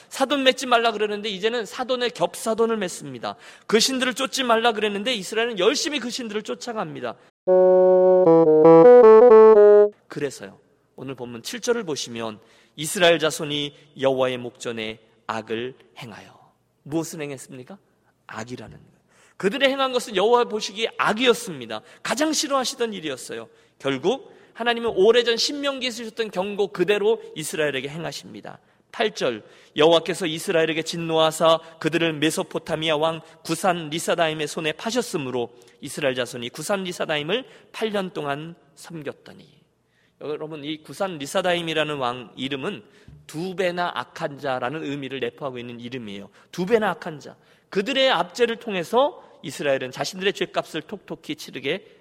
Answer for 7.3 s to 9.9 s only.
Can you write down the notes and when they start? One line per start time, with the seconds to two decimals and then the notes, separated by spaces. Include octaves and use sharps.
7.48 F#3
8.26 E3
8.45 D#3
8.64 E3
8.84 B3
9.03 A3
9.21 B3
9.30 A3
9.56 G#3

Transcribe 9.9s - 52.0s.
그래서요. 오늘 본문 7절을 보시면 이스라엘 자손이 여호와의 목전에 악을 행하여 무엇을 행했습니까? 악이라는 거예요. 그들의 행한 것은 여호와 보시기에 악이었습니다. 가장 싫어하시던 일이었어요. 결국 하나님은 오래전 신명기에 쓰셨던 경고 그대로 이스라엘에게 행하십니다. 8절 여호와께서 이스라엘에게 진노하사 그들을 메소포타미아 왕 구산 리사다임의 손에 파셨으므로 이스라엘 자손이 구산 리사다임을 8년 동안 섬겼더니 여러분 이 구산 리사다임이라는 왕 이름은 두 배나 악한 자라는 의미를 내포하고 있는 이름이에요. 두 배나 악한 자. 그들의 압제를 통해서 이스라엘은 자신들의 죄값을 톡톡히 치르게